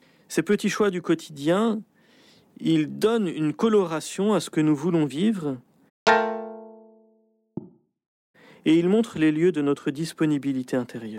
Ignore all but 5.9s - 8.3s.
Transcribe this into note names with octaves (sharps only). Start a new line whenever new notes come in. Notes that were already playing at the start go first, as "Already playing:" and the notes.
A3 F4 A#4 G5 A5 A#5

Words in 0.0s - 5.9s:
Ces petits choix du quotidien, ils donnent une coloration à ce que nous voulons vivre